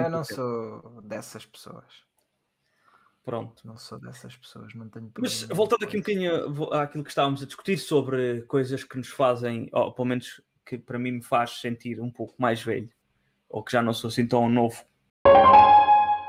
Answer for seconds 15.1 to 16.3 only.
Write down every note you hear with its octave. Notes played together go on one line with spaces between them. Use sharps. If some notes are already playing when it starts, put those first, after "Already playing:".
C#5
G5
C6
G#5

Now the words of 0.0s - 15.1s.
Não, eu não sou dessas pessoas. Pronto. Não sou dessas pessoas, não tenho Mas voltando aqui um bocadinho àquilo que estávamos a discutir sobre coisas que nos fazem, ou pelo menos que para mim me faz sentir um pouco mais velho, ou que já não sou assim tão novo